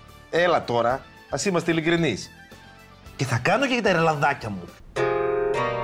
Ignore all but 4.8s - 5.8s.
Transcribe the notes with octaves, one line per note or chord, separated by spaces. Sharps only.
C3 F3 G#3
B2 G3 A#3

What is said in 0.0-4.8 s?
Έλα τώρα, ας είμαστε ειλικρινείς. Και θα κάνω και για τα Ιρλανδάκια μου.